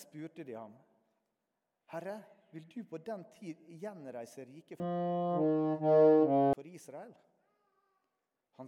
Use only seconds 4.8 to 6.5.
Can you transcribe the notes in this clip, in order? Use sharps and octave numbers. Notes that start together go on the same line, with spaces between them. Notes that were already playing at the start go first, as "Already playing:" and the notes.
Already playing: F3
D#3
D#3
C#3